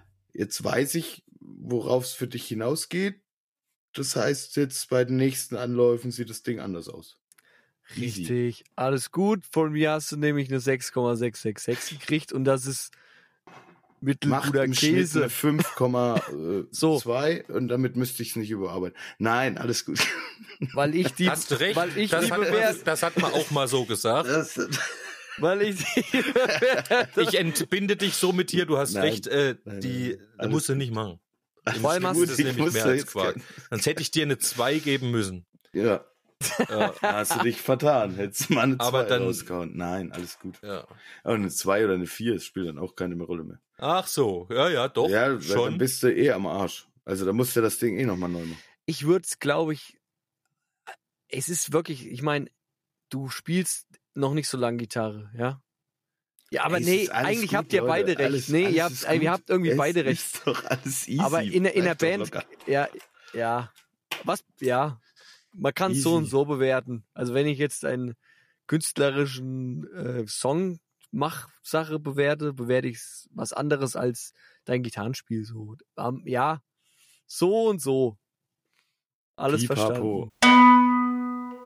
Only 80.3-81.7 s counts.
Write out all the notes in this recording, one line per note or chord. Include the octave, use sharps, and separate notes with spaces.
B3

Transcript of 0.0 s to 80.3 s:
Jetzt weiß ich, worauf es für dich hinausgeht. Das heißt, jetzt bei den nächsten Anläufen sieht das Ding anders aus. Easy. Richtig. Alles gut. Von mir hast du nämlich eine 6,666 gekriegt und das ist mittelguter Käse. eine 5,2 So. und damit müsste ich es nicht überarbeiten. Nein, alles gut. Weil ich die, Hast du recht, weil ich das, die hat man, Bewert- das hat man auch mal so gesagt. Das, weil ich die, Ich entbinde dich somit hier, du hast Nein. recht, äh, Nein, die nein, musst du nicht machen. Allem hast du- ist ich nämlich mehr als Quark. Sonst hätte ich dir eine 2 geben müssen. ja, Ja, hast du dich vertan. Hättest mal eine 2 Aber dann- rausgehauen. Nein, alles gut. ja. Aber eine 2 oder eine 4, das spielt dann auch keine Rolle mehr. Ach so, ja, ja, doch, ja, weil dann schon. bist du eh am Arsch. Also da musst du das Ding eh nochmal neu machen. ich würde es, glaube ich, es ist wirklich, ich meine, du spielst noch nicht so lange Gitarre, ja? Ja, aber Ey, nee, eigentlich gut, habt ihr Leute. beide recht. Alles- nee, alles ihr habt, ihr habt irgendwie es beide recht. Ist doch alles easy. aber in, der- in der Band, locker. ja, ja, was, ja, man kann es so Easy. und so bewerten. Also wenn ich jetzt einen künstlerischen äh, Song mach Sache bewerte, bewerte ich was anderes als dein Gitarrenspiel so. Ähm, ja, so und so. Alles Pipapo, verstanden.